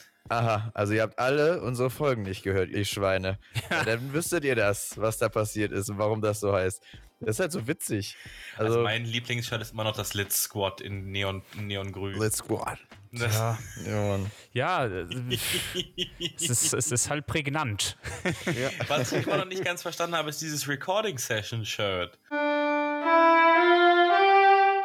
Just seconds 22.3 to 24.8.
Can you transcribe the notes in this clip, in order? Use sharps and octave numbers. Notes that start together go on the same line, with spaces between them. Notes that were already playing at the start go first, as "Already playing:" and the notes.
Already playing: D4
E4
F4
G4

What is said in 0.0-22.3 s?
Aha, also ihr habt alle unsere Folgen nicht gehört, ihr Schweine. Ja. Dann wüsstet ihr das, was da passiert ist und warum das so heißt. Das ist halt so witzig. Also, Also, mein Lieblingsshirt ist immer noch das Lit Squad in Neon, Neongrün. Let's Squad. Ja, Ja, ja es, ist, es ist halt prägnant. Was ich immer noch nicht ganz verstanden habe, ist dieses Recording Session Shirt.